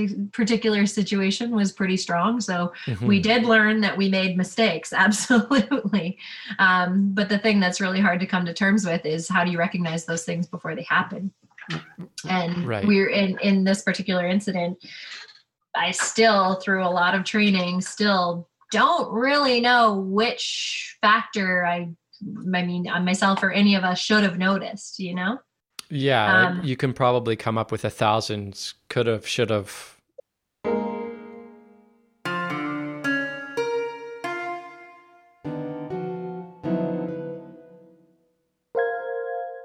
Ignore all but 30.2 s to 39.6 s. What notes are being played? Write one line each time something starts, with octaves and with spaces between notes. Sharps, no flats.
G#3 A#3 A#4
F3
D3
C#4
A#4
F4
D3 D#3 B3 D4
F3 F#4
D3 F3 F#3 B3 D#4 E4
B4
A#4 C5 F5 G#6